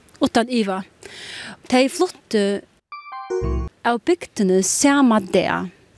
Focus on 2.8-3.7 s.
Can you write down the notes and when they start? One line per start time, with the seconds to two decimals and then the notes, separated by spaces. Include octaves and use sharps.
2.92 D6
3.12 G5 C6
3.30 F#4 A#4
3.42 C2 A2 E3 C#6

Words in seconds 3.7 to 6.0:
av bygdene samme det.